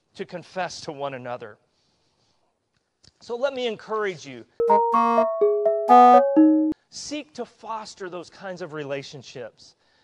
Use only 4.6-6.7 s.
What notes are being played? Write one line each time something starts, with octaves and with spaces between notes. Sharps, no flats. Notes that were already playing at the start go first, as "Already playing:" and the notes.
Already playing: A#4
G#3 A#5
A#3 C#6
E5
G#4
E5
B3 G#5
C#5
D#4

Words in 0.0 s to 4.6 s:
to confess to one another. So let me encourage you